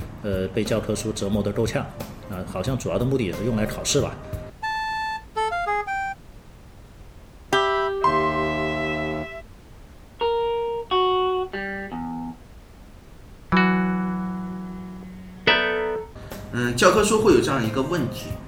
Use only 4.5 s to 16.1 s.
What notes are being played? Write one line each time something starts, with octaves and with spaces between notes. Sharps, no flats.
A5
A4
F5
G#4
G5
G4 E5 B5
D#2 E5 C6
A#4
F#4
G3
E2
E3 F#3 F#4
B3 A4 D5 E5 A#5 G6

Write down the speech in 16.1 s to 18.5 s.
嗯，教科书会有这样一个问题，